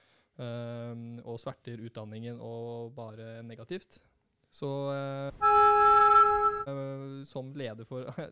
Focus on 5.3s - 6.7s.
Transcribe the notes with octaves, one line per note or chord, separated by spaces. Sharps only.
G#4 G#5 E6